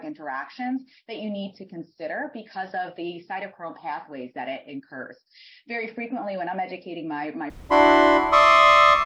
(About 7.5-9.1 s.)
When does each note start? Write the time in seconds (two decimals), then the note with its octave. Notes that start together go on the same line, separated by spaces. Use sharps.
7.71 D4 E4 F#4 B5 C6
8.32 D5 E5 C6 C#6 D#6